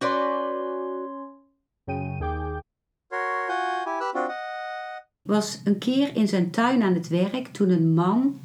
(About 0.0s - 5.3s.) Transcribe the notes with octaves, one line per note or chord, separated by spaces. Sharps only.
C#4 F#4 B4 C#5 D5 C6
F#2 C#3 G5 D#7
D#2 G#4 G5 D6 G6
F#4 A#4 C#5 C6
F4 F#4 F#5 G#5 G6
E4 G4 G#5
G4 B4 E6 F#6
C4 D4 F4 F#4
D#5 F#5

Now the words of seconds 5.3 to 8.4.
was een keer in zijn tuin aan het werk toen een man,